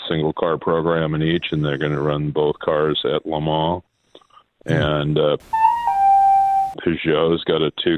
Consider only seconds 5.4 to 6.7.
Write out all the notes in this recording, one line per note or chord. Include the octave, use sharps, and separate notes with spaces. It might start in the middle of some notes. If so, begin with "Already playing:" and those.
A5
A#5
A#5
G5